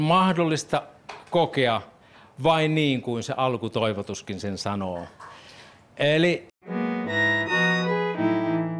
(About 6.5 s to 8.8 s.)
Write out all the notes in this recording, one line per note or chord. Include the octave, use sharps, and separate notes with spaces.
F#3 G#3 A#3 B3
G#2 E4 B4 A#5 A#6
B2 F3 F#4 A#5 D#6
G#4 B4
A2 F#3 D#4 E4 G4
E3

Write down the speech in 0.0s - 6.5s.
mahdollista kokea vain niin kuin se alkutoivotuskin sen sanoo. Eli